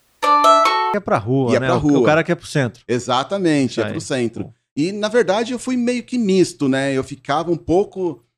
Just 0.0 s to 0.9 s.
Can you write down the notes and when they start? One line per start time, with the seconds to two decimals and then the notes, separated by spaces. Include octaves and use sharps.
0.23 D4 D5
0.44 E5
0.65 F#4 A4 C#6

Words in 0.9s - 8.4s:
é pra rua, Ia né? pra O- rua. O cara que é pro centro. Exatamente, Isso é aí. pro centro. E na verdade eu fui meio que misto, né? Eu ficava um pouco